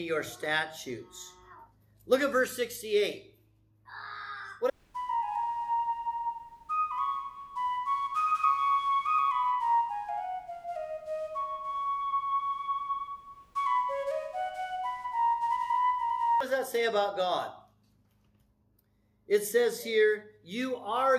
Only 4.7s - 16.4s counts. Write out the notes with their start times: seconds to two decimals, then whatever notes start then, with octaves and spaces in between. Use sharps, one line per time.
4.95 B5
5.09 A#5
5.23 G#5
5.35 A#5
6.69 D#6
6.91 B5
6.98 C#6
7.56 B5
7.86 C#6
8.15 D#6
8.35 D#6
8.44 C#6
9.06 D#6
9.19 C#6
9.31 B5
9.60 A#5
9.89 G#5
10.09 F5
10.18 F#5
10.48 F5
10.68 F5
10.76 D#5
11.06 D#5
11.35 C#6
11.64 C#6
13.56 C#6
13.67 B5
13.89 C#5
14.07 C#5
14.11 D#5
14.33 F#5
14.55 F#5
14.84 B5
15.13 A#5
15.41 A#5
15.50 B5
15.59 A#5
15.70 B5
15.99 A#5
16.10 B5
16.19 A#5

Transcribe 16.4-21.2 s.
does that say about God? It says here, You are